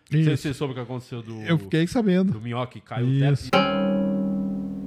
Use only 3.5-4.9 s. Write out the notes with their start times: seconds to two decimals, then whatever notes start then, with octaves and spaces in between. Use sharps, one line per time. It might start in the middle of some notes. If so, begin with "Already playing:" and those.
3.53 D#1 G3 C4 C#4